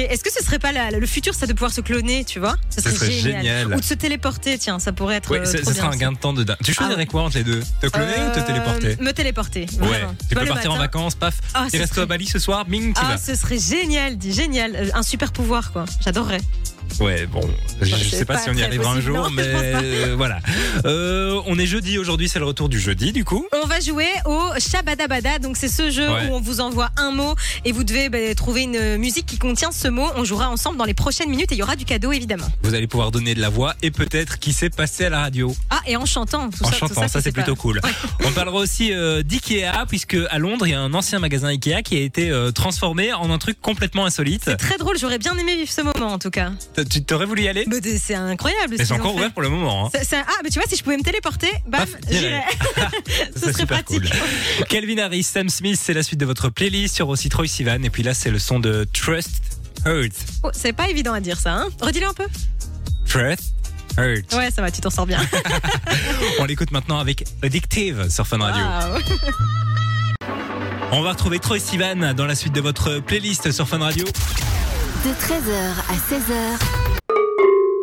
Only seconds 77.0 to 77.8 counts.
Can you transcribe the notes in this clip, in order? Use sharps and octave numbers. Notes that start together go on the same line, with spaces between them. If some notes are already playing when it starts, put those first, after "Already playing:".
A4
G#4
G4
F#4